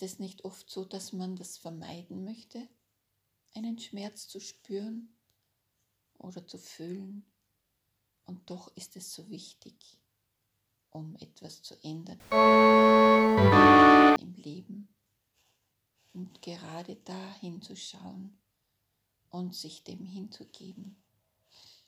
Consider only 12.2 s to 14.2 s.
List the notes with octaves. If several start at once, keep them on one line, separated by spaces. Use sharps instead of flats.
A3 C#5
G2 B4
D4 D#4 F#4 A4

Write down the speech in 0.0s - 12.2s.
es nicht oft so, dass man das vermeiden möchte, einen Schmerz zu spüren oder zu fühlen? Und doch ist es so wichtig, um etwas zu ändern